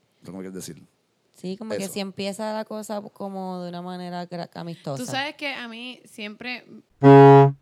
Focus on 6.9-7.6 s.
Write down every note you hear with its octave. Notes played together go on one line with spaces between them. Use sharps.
C#3